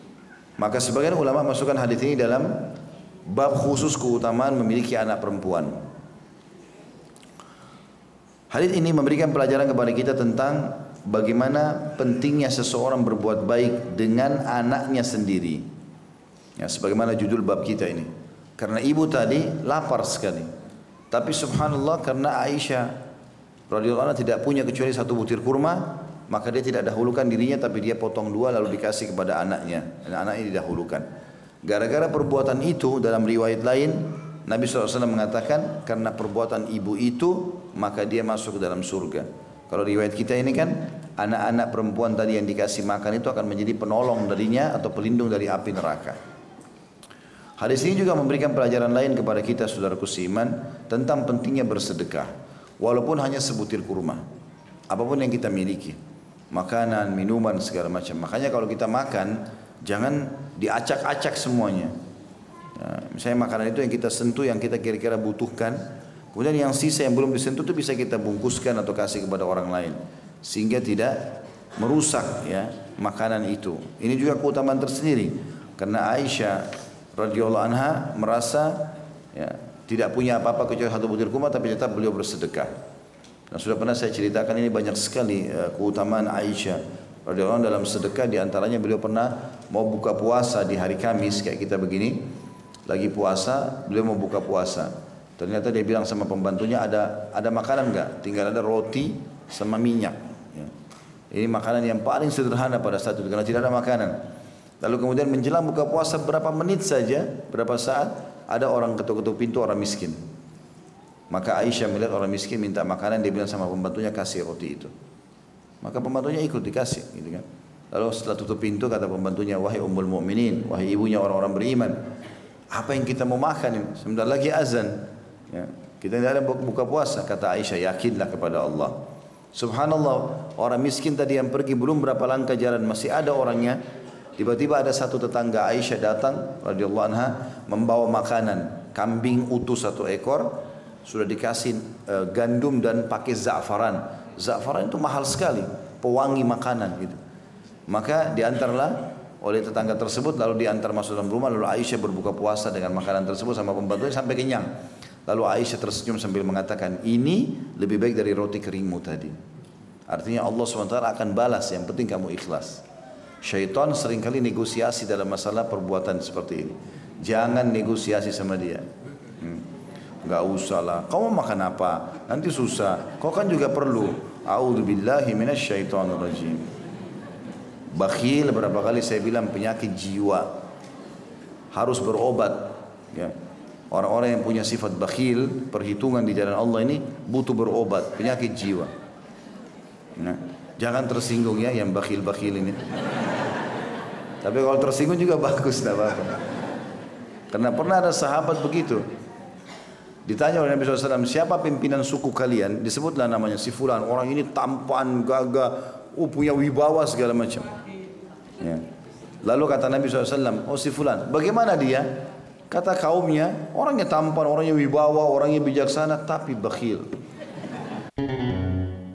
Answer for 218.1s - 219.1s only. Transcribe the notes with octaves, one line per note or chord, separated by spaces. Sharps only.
C#3
C3
B2
F#2